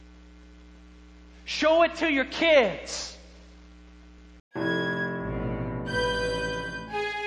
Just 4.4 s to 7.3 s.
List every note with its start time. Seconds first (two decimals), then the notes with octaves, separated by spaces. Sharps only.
4.56 F1 A2 G#6
5.21 A1 B2
5.87 A1 B4 G6
6.91 G#4 G#5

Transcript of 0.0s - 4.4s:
Show it to your kids.